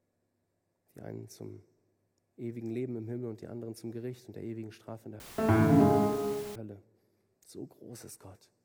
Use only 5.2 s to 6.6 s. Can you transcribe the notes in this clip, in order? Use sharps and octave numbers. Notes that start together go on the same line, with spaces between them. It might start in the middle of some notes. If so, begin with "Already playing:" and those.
A3
A2
D3
C#3
G#3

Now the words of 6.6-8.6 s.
Hölle. So groß ist Gott,